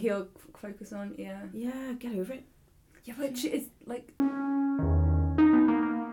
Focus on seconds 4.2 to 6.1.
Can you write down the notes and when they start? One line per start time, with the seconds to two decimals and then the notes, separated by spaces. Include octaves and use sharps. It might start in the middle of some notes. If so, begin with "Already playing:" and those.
Already playing: C#4
4.79 E2 D#3
5.38 D#4
5.53 B3
5.68 A#3
5.83 A#3